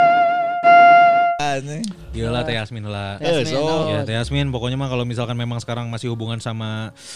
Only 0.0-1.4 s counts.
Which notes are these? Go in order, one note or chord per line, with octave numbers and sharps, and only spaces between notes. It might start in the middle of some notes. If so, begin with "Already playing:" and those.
Already playing: F5
F5